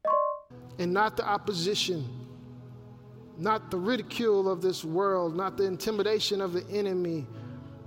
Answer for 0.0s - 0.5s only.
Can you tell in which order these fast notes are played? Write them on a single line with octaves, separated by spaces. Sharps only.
D#5 C#6 C6 D5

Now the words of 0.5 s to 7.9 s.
and not the opposition, not the ridicule of this world, not the intimidation of the enemy,